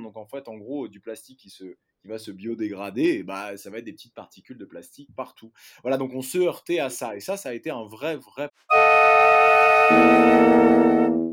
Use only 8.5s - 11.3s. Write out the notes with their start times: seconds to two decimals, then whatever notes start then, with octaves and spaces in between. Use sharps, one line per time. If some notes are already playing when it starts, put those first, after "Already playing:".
8.71 A4 D#5 F5 F#5 D#6
9.91 E2 A#3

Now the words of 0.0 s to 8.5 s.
Donc en fait, en gros, du plastique qui se va se biodégrader, et bah ça va être des petites particules de plastique partout. Voilà, donc on se heurtait à ça et ça, ça a été un vrai vrai